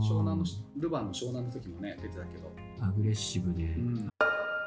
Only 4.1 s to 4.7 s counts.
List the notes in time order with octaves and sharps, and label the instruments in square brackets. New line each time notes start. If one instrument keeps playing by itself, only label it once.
[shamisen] D#5 [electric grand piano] F6